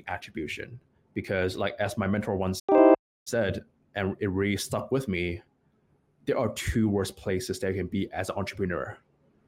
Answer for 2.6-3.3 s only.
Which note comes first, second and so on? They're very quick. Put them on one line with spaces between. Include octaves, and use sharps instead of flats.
G4 D#4 C5 E4